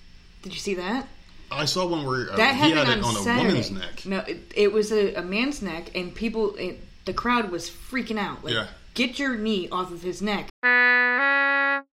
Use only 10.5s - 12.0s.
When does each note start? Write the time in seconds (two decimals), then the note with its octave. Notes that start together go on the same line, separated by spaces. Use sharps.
10.64 B3
11.19 C#4